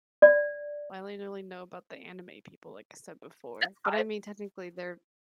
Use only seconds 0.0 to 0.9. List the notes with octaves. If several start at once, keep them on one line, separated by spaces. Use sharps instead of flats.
D5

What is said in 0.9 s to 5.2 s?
I only really know about the anime people, like I said before. But I mean, technically, their